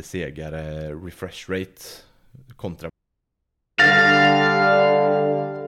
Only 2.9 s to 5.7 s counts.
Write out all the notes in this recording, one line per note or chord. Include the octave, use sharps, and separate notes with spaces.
D3 G3 F5 A6 A#6